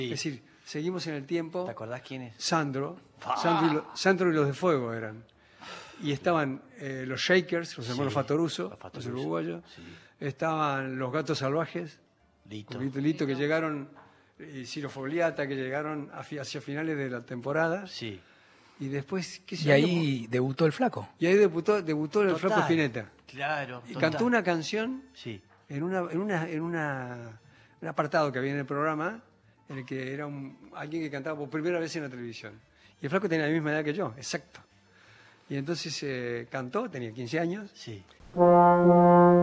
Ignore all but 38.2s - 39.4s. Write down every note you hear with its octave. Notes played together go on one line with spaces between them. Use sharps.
F3
F3